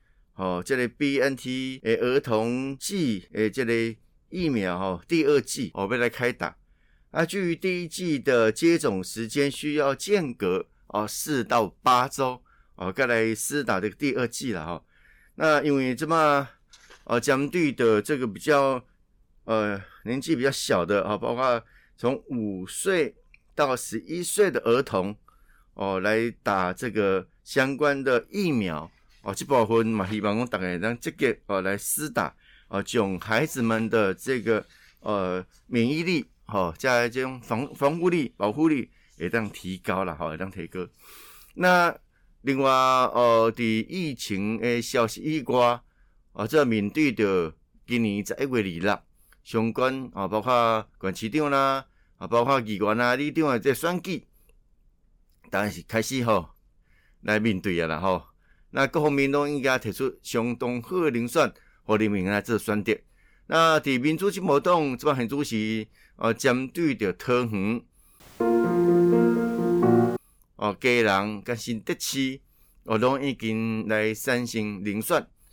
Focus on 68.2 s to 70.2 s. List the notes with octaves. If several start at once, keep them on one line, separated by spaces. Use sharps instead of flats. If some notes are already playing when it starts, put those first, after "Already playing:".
A#3 F4
F3
F3
A#3
A#3
F3
A#2 F#4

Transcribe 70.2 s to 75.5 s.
哦，家人跟新德市哦，拢已经来产生人选